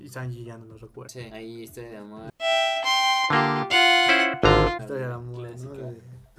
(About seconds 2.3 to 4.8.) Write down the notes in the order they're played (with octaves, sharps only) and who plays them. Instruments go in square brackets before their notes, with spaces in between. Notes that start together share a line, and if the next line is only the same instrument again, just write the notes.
[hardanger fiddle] E5 G5
G5 C6
[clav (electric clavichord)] D3 A#3 [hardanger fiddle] F4 G4
[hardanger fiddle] F4 F#5 [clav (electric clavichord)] F5
[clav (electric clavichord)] C#4 E4 C5
[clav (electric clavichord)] G#1 D3 A#5 [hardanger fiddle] F4